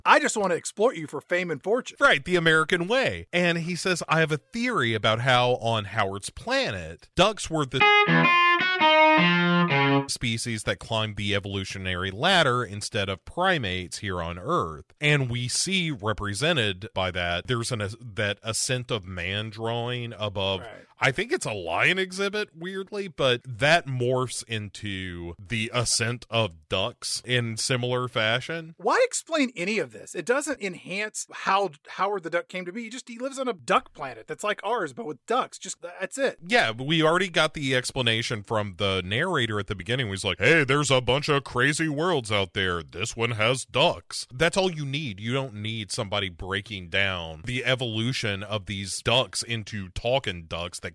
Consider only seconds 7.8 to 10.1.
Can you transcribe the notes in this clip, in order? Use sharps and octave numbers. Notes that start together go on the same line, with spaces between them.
G#4
E2
F4
F#4
D#4
F3
C#3